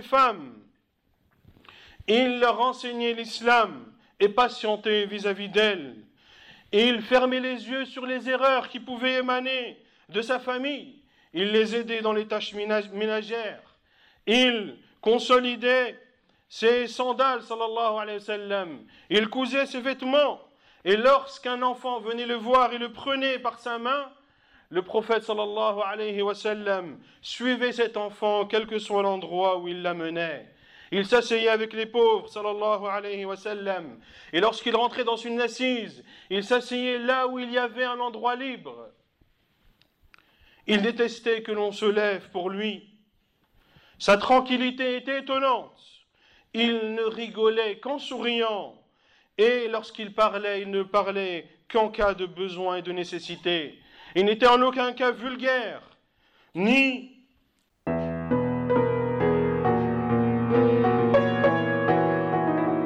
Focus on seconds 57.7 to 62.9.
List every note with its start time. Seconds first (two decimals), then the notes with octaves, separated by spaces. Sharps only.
57.87 E2 E5
58.31 B2 B4
58.70 B4
58.76 B2 A#4
59.20 E2 G#4
59.65 A#2 F#4
60.10 A#2
60.50 A#3
60.54 A#2 B3
60.84 F#4
60.98 A#2
61.14 C#5
61.43 E3 C#5
61.88 E3 F#4
62.33 E3 F#4
62.47 D#4
62.57 E4
62.67 F#4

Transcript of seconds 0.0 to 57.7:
femmes. Il leur enseignait l'islam et patientait vis-à-vis Il fermait les yeux sur les erreurs qui pouvaient émaner de sa famille. Il les aidait dans les tâches ménagères. Il consolidait ses sandales, sallallahu alayhi wa sallam. Il cousait ses vêtements. Et lorsqu'un enfant venait le voir et le prenait par sa main, le prophète suivait cet enfant quel que soit l'endroit où il l'amenait. Il s'asseyait avec les pauvres, sallallahu alayhi wa sallam. Et lorsqu'il rentrait dans une assise, il s'asseyait là où il y avait un endroit libre. Il détestait que l'on se lève pour lui. Sa tranquillité était étonnante. Il ne rigolait qu'en souriant. Et lorsqu'il parlait, il ne parlait qu'en cas de besoin et de nécessité. Il n'était en aucun cas vulgaire, ni